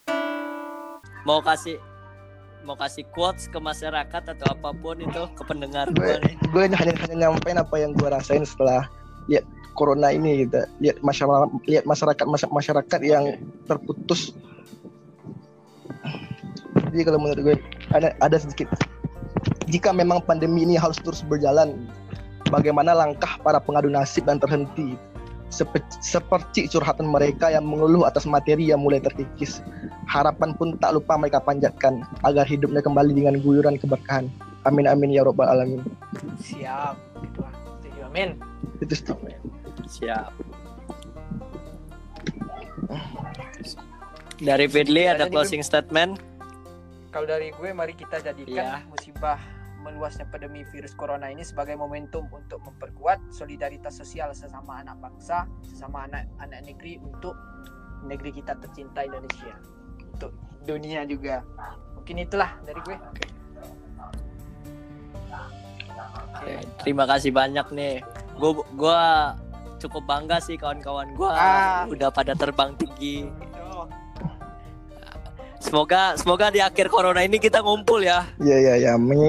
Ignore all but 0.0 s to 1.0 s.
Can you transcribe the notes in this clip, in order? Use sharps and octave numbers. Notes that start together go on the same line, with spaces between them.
C#4 D4 E4